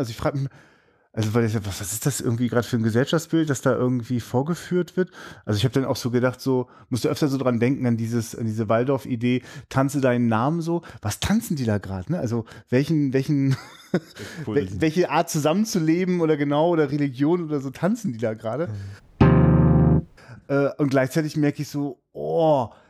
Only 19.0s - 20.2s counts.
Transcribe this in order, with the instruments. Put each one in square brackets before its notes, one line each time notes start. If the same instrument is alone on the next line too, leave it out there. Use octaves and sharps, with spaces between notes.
[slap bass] D#2 C3 F3